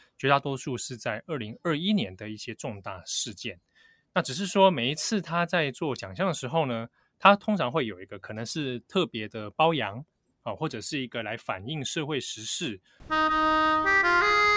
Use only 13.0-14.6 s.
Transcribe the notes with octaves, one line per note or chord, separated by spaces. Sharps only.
D#4
D#4
G4
F4
G#4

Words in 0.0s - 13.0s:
绝大多数是在二零二一年的一些重大事件。那只是说每一次他在做奖项的时候呢，他通常会有一个可能是特别的褒扬啊，或者是一个来反映社会时事、